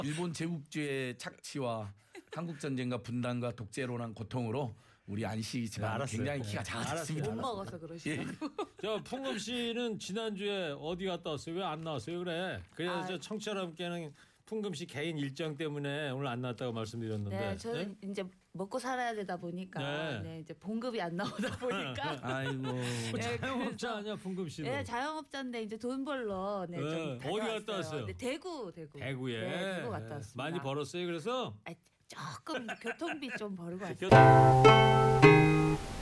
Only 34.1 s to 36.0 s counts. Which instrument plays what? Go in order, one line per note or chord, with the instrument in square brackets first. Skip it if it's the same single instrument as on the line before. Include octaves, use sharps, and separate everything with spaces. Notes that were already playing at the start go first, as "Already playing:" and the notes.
[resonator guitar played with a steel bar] A2 A3 [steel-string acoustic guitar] C3
[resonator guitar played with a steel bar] A3 A4
D#3 G#4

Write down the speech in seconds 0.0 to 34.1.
일본, 일본 제국주의 착취와 한국 전쟁과 분단과 독재로란 고통으로 우리 안씨 집안 알았어요. 굉장히 네. 키가 작아졌습니다. 알았어요. 먹어서 그러시죠. 예. 저 풍금 씨는 지난주에 어디 갔다 왔어요? 왜 안 나왔어요? 그래. 그래서 아. 저 청취자분께는 풍금 씨 개인 일정 때문에 오늘 안 나왔다고 말씀드렸는데. 네, 저는 이제 먹고 살아야 되다 보니까 네. 네, 이제 봉급이 안 나오다 보니까 아이고 뭐 네, 자영업자 아니야 풍금 씨도. 네, 자영업자인데 이제 돈 벌러 네, 네, 좀 어디 다녀왔어요. 갔다 왔어요? 네, 대구, 대구. 대구에 네, 대구 갔다 왔습니다. 많이 벌었어요. 그래서 아, 조금 교통비 좀 벌고 왔어요.